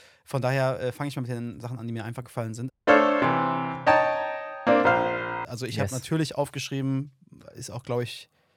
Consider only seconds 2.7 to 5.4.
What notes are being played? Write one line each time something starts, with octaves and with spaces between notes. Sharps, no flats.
A3 D4 A4 C5 C#5 F5
C3 E3
C#5 D#5 G5 A5 A#5
A#3 C4 D4
A#1 C5 F5